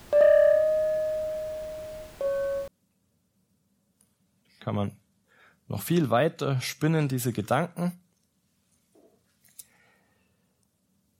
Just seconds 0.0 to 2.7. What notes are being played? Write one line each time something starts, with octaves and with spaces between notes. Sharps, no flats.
D5
D#5
C#5